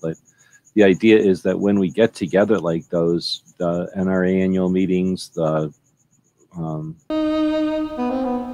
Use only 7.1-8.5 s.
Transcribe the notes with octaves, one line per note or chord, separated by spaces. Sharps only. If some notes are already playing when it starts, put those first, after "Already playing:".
Already playing: D#4
B3
C4
B3